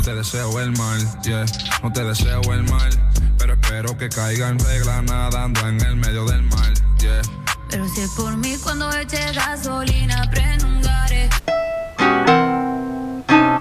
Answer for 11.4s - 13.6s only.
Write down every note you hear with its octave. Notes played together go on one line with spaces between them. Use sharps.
E5
B2 G#3 C#4 F#4 G4
C3 E3 C4 A#4 F#5
C3 C#4 D#4 A5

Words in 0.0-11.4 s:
No te deseo el mal, yeah, no te deseo el mal. Pero espero que caiga en regla nadando en el medio del mar, yeah. Pero si es por mí cuando eche gasolina, prendo un gare.